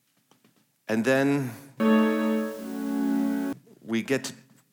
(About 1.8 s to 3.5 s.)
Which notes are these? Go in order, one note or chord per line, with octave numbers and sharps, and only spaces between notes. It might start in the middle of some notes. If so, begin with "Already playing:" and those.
Already playing: A3 D#4 A4 C#5
F#3 A3 C#4